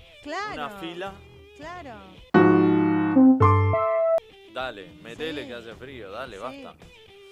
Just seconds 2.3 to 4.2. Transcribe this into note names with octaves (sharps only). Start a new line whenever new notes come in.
G#2 F3 F#4
C4
G2 A4 C6 D6
E5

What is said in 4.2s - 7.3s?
dale, metele Sí. que hace frío, dale, Sí. basta.